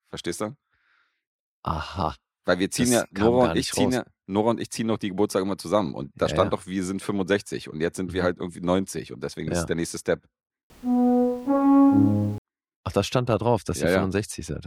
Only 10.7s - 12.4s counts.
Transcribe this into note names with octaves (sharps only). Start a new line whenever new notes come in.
B3
C#4
G#2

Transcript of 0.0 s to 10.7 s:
Verstehst du? Aha. Weil wir ziehen Das ja, Nora und ich ziehen ja, Nora und ich ziehen noch die Geburtstage immer zusammen. Und da Ja, stand ja. doch, wir sind 65 und jetzt sind wir Mhm. halt irgendwie 90 und deswegen ist Ja. es der nächste Step.